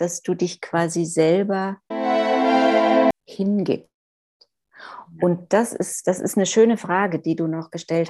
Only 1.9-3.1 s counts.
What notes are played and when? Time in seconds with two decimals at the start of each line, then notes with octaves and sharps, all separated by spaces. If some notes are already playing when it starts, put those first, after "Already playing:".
Already playing: A3 C4 E4
2.04 E5 F#5
2.45 F5 G5